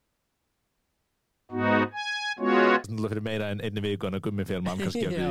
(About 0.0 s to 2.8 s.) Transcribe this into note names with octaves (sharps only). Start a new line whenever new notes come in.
G#2 B3 D#4 F#4
G#5
G#3 B3 C#4 F4 F#4 C#5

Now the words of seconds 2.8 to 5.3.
fyrir meira en einni viku en að gummi fyrir